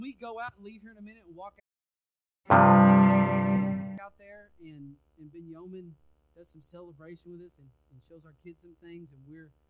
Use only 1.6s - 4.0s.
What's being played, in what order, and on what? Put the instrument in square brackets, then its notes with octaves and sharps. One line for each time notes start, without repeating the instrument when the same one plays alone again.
[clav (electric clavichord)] G2 C3 F3 [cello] G3